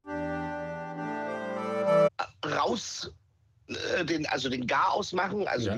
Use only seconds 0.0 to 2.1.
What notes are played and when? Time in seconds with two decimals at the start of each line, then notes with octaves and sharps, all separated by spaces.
0.06 E2 D4 G4
0.51 E2
0.96 A2 D4 G4
1.26 G4 C5
1.40 G3
1.56 A4 D5
1.85 E3 A4 D5